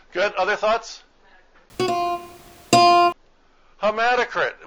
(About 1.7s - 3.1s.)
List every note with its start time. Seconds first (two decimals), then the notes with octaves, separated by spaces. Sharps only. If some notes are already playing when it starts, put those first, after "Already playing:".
1.80 F#4
1.88 F4
2.73 F4